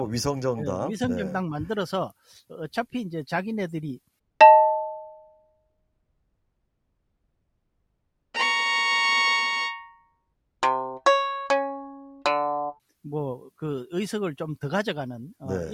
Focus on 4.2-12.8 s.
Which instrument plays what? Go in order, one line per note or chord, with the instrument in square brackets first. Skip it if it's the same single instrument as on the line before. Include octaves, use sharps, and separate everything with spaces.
[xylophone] D#5 A5
[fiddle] A#5 C#6
[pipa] C3
C#5
C#4
D3